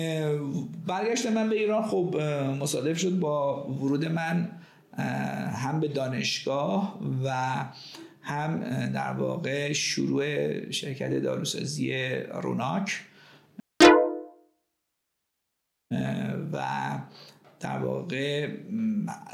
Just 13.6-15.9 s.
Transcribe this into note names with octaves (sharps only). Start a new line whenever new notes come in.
D#4 F4 A4 B4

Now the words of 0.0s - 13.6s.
برگشت من به ایران. خب مصادف شد با ورود من هم به دانشگاه و هم در واقع شروع شرکت داروسازی روناک